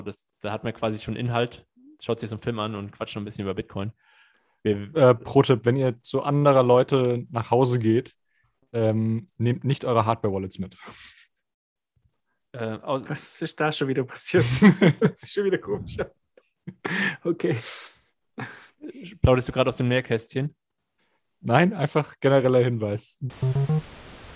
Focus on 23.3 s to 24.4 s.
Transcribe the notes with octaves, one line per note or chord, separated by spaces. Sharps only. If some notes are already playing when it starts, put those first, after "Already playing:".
C3
C#3
D#3